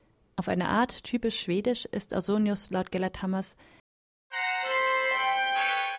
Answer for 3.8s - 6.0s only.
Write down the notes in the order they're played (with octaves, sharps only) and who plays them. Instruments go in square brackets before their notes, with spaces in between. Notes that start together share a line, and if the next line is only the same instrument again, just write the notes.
[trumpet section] C5 F#5 A#5
[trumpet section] A4 B5 C6 [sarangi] C5
[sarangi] G5
[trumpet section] A4 B4 C#5